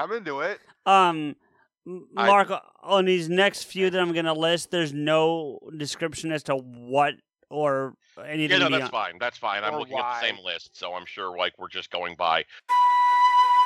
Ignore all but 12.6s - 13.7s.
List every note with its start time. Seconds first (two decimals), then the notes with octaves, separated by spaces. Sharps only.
12.70 B5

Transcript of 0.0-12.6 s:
I'm into it. Um, M- I- Mark, on these next few that I'm gonna list, there's no description as to what or anything. Yeah, no, that's fine. That's fine. I'm looking at the same list, so I'm sure like we're just going by